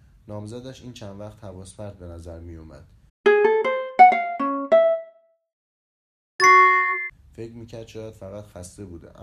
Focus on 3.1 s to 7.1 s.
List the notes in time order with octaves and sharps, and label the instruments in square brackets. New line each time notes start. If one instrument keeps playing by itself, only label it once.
[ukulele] G#4
A4
C5
F#5
F5
C#4
E5
[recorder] F#4 [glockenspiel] A6 C7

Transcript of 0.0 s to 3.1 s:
نامزدش این چند وقت حواس به نظر می اومد